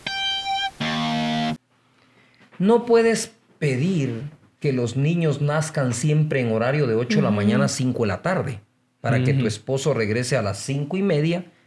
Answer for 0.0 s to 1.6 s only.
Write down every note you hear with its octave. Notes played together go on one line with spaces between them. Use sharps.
G5
D#2